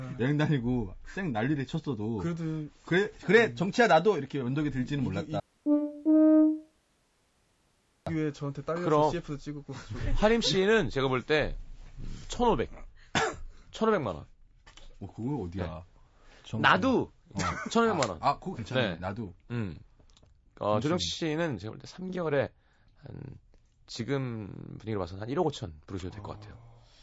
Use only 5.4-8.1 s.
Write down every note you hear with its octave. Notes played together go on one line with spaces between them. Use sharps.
D4
D#4